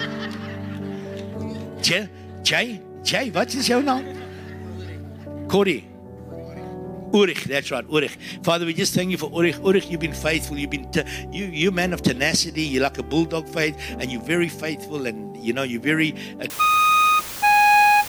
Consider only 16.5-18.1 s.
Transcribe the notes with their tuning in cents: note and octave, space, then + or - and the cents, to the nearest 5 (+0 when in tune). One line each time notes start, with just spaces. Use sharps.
D#6 +0
G#5 -5